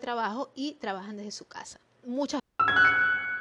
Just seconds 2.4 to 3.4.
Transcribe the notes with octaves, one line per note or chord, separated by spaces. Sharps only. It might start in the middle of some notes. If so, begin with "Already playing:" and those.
E6
G#6
F#6
C#7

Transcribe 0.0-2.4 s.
trabajo y trabajan desde su casa. Muchas